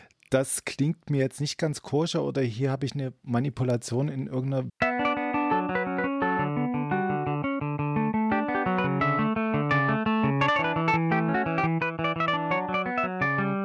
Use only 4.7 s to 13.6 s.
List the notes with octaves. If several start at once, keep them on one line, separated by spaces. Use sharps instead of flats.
B3 E5
D4
D5
B3
D4
F#3 A4
F#3
B4
C#4
B4
C#4
F#3 A4
D3
B3
D3
G3 F#4
D3
D3
C#4
D3
D3
A3
A3
D4 G4
B3
G4
F#3
B4
C#3
D3 E5
A3
A3
D3
C#3 D5
A3
A3
C#3
D4 C#5
D5
C#5
E3
B4
E3
A4
E3
A3 G4
C#4
F#4
E3
G4
E3
E3 B4
E3
D5
E3 E5
D5
D4
F#3 C#5
F#3
D5
B3
E5
F#3
C#3 D5
G3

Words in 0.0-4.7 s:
das klingt mir jetzt nicht ganz koscher oder hier habe ich eine Manipulation in irgendeiner